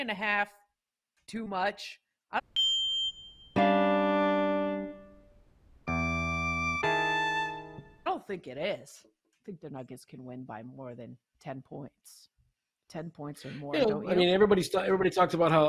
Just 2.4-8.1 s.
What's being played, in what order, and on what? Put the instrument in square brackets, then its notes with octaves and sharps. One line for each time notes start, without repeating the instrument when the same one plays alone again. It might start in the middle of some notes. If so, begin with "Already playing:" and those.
[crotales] G7
[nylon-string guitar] G3 C#4 F5 [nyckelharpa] D4
[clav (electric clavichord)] E2 [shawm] D6
[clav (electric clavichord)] D#3 E4 G#4 [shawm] A5